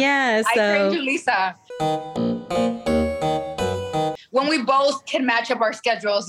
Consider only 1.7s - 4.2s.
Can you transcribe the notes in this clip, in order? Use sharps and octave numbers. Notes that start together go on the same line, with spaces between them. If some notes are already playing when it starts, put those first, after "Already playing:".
Already playing: B4
D#3
A#1
A#2 F3
D#2 C#5
D#3
F#2 B4
D#3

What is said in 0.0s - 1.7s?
Yeah, so. I trained Julissa